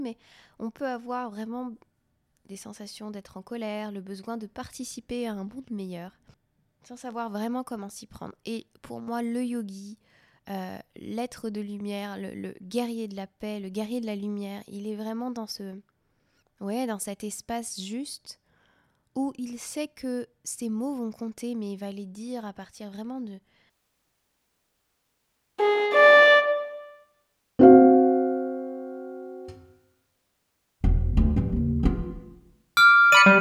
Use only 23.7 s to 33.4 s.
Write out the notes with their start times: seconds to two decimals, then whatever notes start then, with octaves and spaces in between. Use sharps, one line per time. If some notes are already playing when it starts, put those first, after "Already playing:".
25.60 G#4
25.94 D5
27.59 C4 F#4 F5
30.84 E1
31.17 D2
31.36 E3 G3
31.52 D#2 C#3
31.83 E3 F4
32.77 D6 F6
33.12 D5 B5 C#7 D#7
33.26 G3